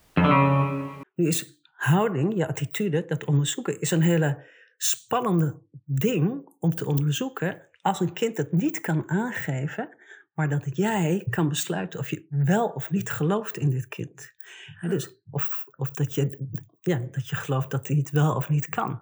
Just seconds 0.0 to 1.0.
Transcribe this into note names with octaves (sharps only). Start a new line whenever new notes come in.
F2
D3
C#3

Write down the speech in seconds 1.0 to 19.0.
Nu is houding, je attitude, dat onderzoeken, is een hele spannende ding om te onderzoeken. Als een kind het niet kan aangeven, maar dat jij kan besluiten of je wel of niet gelooft in dit kind. dus, of of dat, je, ja, dat je gelooft dat hij het wel of niet kan.